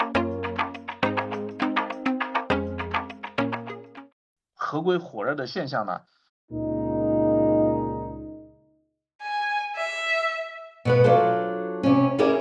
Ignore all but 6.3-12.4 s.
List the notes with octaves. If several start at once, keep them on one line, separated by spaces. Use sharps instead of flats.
C#2 A#2 D#4
G#5
E5
B2 B3 B4
F#3 D4 F4 A4 C5
C3 C#4
C#4 E4 G4 G#4 A#4